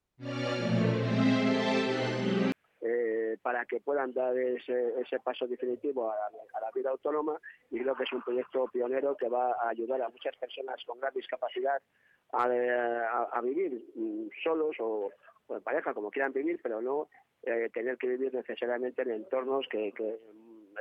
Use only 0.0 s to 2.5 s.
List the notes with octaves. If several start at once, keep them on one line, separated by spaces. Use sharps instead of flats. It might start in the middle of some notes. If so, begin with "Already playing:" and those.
B2 C#4 D5 F6
A#2 F3 A3
G#3 C4 C5 E5
G4 A4 C5 E5 G5 A5
B2 D#4 C6 F#6
F#3 G#3 C4 G4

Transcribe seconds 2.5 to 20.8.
eh, para que puedan dar ese, ese paso definitivo a a la, vida autónoma y creo que es un proyecto pionero que va a ayudar a muchas personas con gran discapacidad a, vivir mm, solos o, en pareja, como quieran vivir, pero no eh, tener que vivir necesariamente en entornos que, mm,